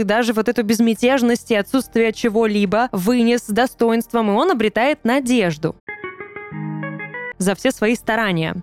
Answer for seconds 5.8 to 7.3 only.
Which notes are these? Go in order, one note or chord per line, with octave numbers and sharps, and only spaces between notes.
G#4
F#4
G#4
G#4
D#3 G#3 D#4
C#5
G#4
B4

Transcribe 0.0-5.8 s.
и даже вот эту безмятежность и отсутствие чего-либо вынес с достоинством, и он обретает надежду